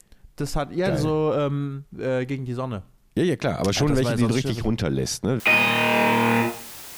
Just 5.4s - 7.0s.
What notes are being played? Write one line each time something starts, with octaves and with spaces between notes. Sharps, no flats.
A#2 D#5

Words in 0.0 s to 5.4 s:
das hat ja Geil. so ähm, äh, gegen die Sonne. Ja, ja, klar, aber schon das welche, die du richtig runterlässt, ne?